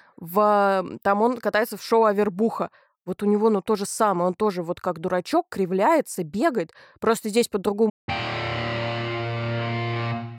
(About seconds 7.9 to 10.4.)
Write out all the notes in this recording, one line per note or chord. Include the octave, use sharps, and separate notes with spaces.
A#2 G5